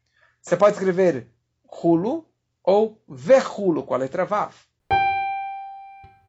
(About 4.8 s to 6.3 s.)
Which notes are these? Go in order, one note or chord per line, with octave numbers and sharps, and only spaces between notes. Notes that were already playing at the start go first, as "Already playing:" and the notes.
G5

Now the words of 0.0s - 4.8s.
Você pode escrever Hulu ou Vehulo com a letra Vav.